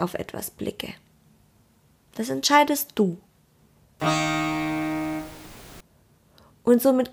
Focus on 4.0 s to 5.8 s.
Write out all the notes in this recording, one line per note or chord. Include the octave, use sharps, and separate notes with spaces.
D#3 A#3 D#4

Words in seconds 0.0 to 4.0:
auf etwas blicke. Das entscheidest du.